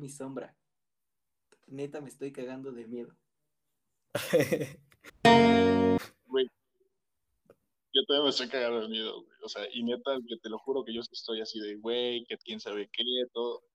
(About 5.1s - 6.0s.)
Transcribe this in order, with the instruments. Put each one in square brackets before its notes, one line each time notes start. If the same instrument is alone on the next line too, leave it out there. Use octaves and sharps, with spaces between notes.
[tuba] F#2 [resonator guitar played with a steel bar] A#3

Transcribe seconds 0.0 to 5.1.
mi sombra. Neta, me estoy cagando de miedo.